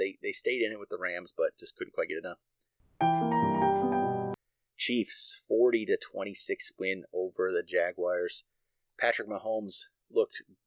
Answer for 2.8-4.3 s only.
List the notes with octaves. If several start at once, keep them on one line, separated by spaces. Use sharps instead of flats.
E3 G5
A#3
A#5
G2
A#5
G3 G5
B3
G5
B2